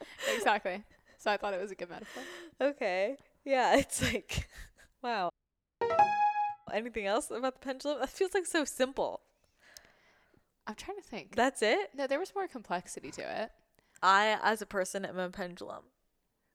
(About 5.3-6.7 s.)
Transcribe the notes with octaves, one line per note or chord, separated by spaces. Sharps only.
A#4
E5
G#5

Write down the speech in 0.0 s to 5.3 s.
exactly. So I thought it was a good metaphor. Okay. Yeah, it's like, wow.